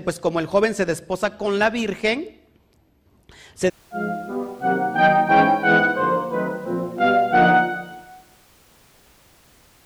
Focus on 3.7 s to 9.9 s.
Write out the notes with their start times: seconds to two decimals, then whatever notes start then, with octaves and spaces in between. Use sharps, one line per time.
3.93 G#2 F3 G#3 F5
4.27 B2 G3 B3
4.61 C3 D#3 F#3 A#3 F#5
4.94 D#3 F#3 A#3 D#4 G5
5.28 G#2 E3 G#3 C#4 E4 G5
5.63 G#2 E3 G#3 B3 E4 F#5
5.97 G2 D3 F3 A#3 C5
6.30 D#3 F#3 A3 C4 D#4 B4
6.64 A#2 F3 A3 C4
6.98 B2 G3 B3 F5
7.32 D3 F3 A#3 D#4 F#5